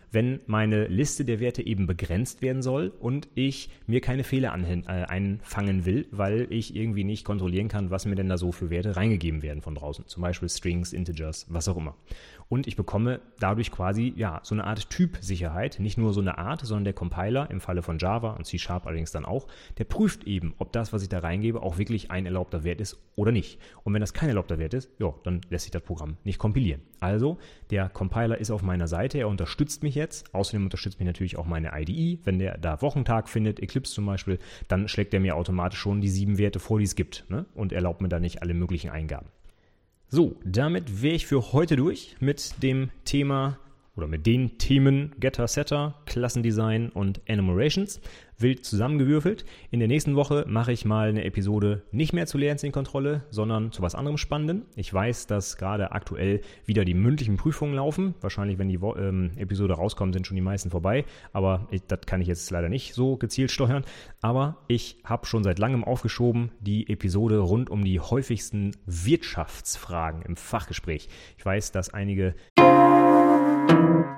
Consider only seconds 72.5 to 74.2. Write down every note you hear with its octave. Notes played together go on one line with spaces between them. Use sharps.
C#3 C4 D4 F4
F2 D#3 E3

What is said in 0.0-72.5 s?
wenn meine Liste der Werte eben begrenzt werden soll und ich mir keine Fehler äh, einfangen will, weil ich irgendwie nicht kontrollieren kann, was mir denn da so für Werte reingegeben werden von draußen. Zum Beispiel Strings, Integers, was auch immer. Und ich bekomme dadurch quasi, ja, so eine Art Typsicherheit. Nicht nur so eine Art, sondern der Compiler, im Falle von Java und C Sharp allerdings dann auch, der prüft eben, ob das, was ich da reingebe, auch wirklich ein erlaubter Wert ist oder nicht. Und wenn das kein erlaubter Wert ist, ja, dann lässt sich das Programm nicht kompilieren. Also, der Compiler ist auf meiner Seite, er unterstützt mich jetzt. Außerdem unterstützt mich natürlich auch meine IDE. Wenn der da Wochentag findet, Eclipse zum Beispiel, dann schlägt er mir automatisch schon die sieben Werte vor, die es gibt ne? und erlaubt mir da nicht alle möglichen Eingaben. So, damit wäre ich für heute durch mit dem Thema oder mit den Themen Getter, Setter, Klassendesign und Enumerations wild zusammengewürfelt. In der nächsten Woche mache ich mal eine Episode nicht mehr zu Lehrinzinskontrolle, sondern zu was anderem Spannendem. Ich weiß, dass gerade aktuell wieder die mündlichen Prüfungen laufen. Wahrscheinlich, wenn die ähm, Episode rauskommt, sind schon die meisten vorbei. Aber ich, das kann ich jetzt leider nicht so gezielt steuern. Aber ich habe schon seit langem aufgeschoben die Episode rund um die häufigsten Wirtschaftsfragen im Fachgespräch. Ich weiß, dass einige